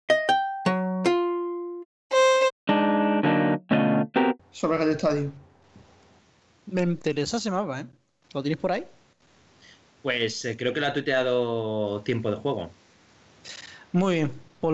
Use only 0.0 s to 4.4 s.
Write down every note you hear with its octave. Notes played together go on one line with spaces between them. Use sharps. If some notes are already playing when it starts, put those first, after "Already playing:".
D#5
G5
F#3
F4
C5
G#3 D4 D#4
D3 F#3 A#3 D4 D#4
B2 D3 A3 C#4 F4 D#5
B3 C4 F#4 G4 A#4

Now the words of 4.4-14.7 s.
sobre el estadio. Me interesa ese mapa, ¿eh? ¿Lo tienes por ahí? Pues eh, creo que lo ha tuiteado tiempo de juego. Muy bien, pues